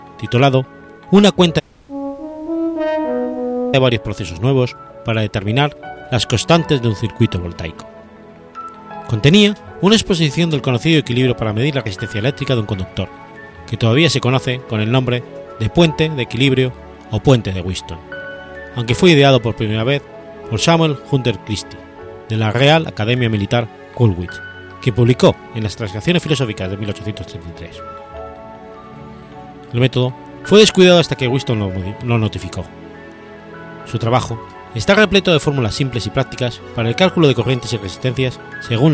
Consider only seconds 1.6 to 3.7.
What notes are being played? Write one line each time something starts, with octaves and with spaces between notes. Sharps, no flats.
C#4
D#4
E4
D#4
B3
B3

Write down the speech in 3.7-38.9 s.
de varios procesos nuevos para determinar las constantes de un circuito voltaico. Contenía una exposición del conocido equilibrio para medir la resistencia eléctrica de un conductor, que todavía se conoce con el nombre de puente de equilibrio o puente de Winston, aunque fue ideado por primera vez por Samuel Hunter Christie, de la Real Academia Militar Coolwich que publicó en las Transacciones Filosóficas de 1833. El método fue descuidado hasta que Winston lo, notificó. Su trabajo está repleto de fórmulas simples y prácticas para el cálculo de corrientes y resistencias según